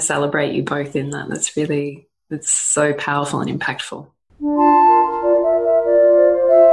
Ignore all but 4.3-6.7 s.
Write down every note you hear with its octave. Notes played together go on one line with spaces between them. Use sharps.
D4
F4 A5 C6
F4
A#4
A#4
F4 D5
F4
E5
A#4
E5
A#4
F4 D5
F4
C5
C5
F4 E5